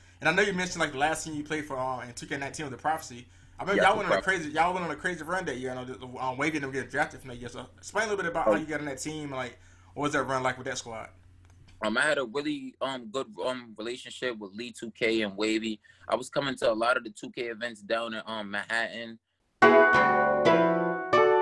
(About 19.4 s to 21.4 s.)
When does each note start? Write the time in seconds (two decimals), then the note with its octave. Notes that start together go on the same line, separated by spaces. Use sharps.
19.62 B3 E4 F#4 G#4
19.93 D2 G3 C4
20.45 F3 E4 B4
21.13 F#4 A4 D5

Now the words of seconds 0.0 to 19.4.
And I know you mentioned like the last team you played for uh, in 2K19 with the Prophecy. I remember yeah, y'all went on a crazy y'all went on a crazy run that year. I know um, Wavy them get drafted from that year. So explain a little bit about oh. how you got on that team. Like, what was that run like with that squad? Um, I had a really um good um relationship with Lee 2K and Wavy. I was coming to a lot of the 2K events down in um Manhattan